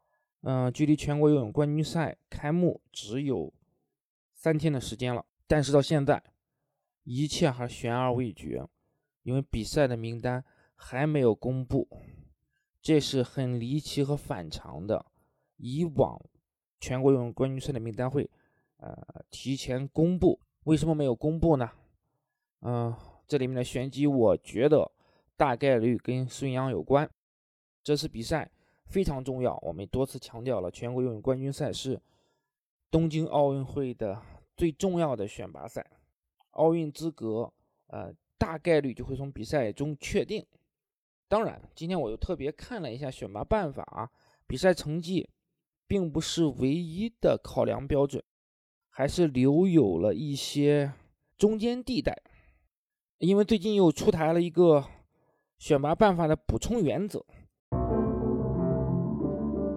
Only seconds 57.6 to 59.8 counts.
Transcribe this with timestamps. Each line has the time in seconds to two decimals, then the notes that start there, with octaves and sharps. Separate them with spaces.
57.72 B1
57.88 B2 A3 C4
58.05 B1
58.21 B2 A3 C4
58.38 C2
58.54 C3 F3
58.70 C2
58.87 C3 F3
59.04 D2
59.20 D3 G3 D4
59.37 D2
59.53 D3 G3 D4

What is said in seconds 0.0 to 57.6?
嗯，距离全国游泳冠军赛开幕只有三天的时间了，但是到现在一切还悬而未决，因为比赛的名单还没有公布，这是很离奇和反常的。以往全国游泳冠军赛的名单会呃提前公布，为什么没有公布呢？嗯，这里面的玄机，我觉得大概率跟孙杨有关。这次比赛。非常重要，我们多次强调了，全国游泳冠军赛是东京奥运会的最重要的选拔赛，奥运资格呃大概率就会从比赛中确定。当然，今天我又特别看了一下选拔办法啊，比赛成绩并不是唯一的考量标准，还是留有了一些中间地带，因为最近又出台了一个选拔办法的补充原则。